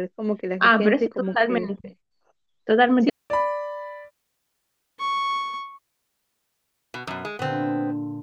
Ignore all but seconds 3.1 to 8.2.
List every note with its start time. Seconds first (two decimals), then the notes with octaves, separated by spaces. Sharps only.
3.30 D5 B5
4.99 C#6
6.94 B2
7.07 F#2 B2
7.25 G#3
7.39 A#2 D3 B3 C4